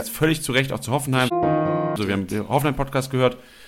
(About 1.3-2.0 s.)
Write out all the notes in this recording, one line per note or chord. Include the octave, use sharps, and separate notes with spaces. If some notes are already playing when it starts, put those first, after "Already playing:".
Already playing: E3 F4
D#3 C#4 D#4
F3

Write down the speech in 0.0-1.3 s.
jetzt völlig zu Recht auch zu Hoffenheim.